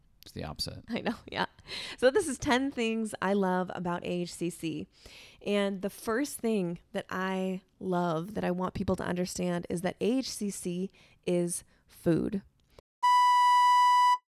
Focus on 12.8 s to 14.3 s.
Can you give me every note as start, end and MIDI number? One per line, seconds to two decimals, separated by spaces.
13.03 14.13 83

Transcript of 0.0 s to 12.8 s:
It's the opposite. I know, yeah. So this is 10 things I love about AHCC. And the first thing that I love that I want people to understand is that AHCC is food.